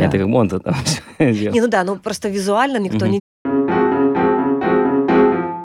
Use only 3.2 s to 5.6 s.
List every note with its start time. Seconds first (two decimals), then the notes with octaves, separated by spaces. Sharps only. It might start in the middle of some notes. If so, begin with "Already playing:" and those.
3.45 C#3
3.68 F3 G#3 C4 F#4
3.92 C#3
4.15 F3 G#3 C4 F#4
4.38 C#3
4.61 F3 G#3 C4 F#4
4.85 C#3
5.08 F3 G#3 C4 F#4
5.32 F3